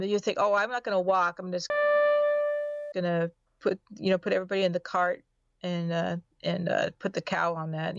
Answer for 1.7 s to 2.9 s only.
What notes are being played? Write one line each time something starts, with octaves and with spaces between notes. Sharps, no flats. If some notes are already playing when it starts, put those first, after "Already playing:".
Already playing: D5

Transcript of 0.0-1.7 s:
You think, oh, I'm not going to walk. I'm just